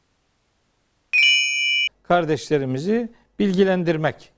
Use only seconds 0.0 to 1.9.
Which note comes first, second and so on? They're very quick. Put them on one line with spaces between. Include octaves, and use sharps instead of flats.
D#7 D7 F#7